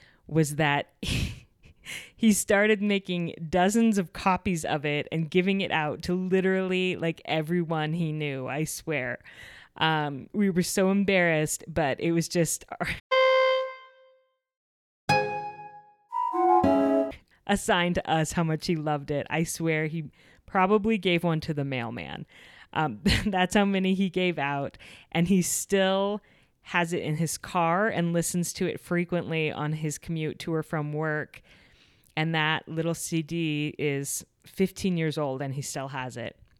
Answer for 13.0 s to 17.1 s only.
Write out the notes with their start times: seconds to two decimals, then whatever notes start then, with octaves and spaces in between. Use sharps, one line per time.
13.12 C5
15.09 G#5
16.11 A#5 B5
16.33 E4 F4 F#5 C6
16.48 G#5
16.64 C#4 D#4 G#4 C#5 E5